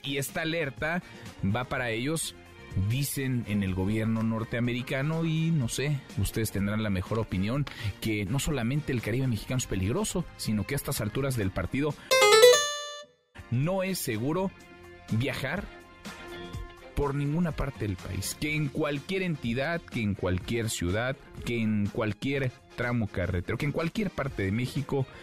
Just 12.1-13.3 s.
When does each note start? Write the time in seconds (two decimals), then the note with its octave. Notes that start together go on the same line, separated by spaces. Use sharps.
12.11 C5
12.22 G#4
12.32 A4
12.42 B4
12.53 D5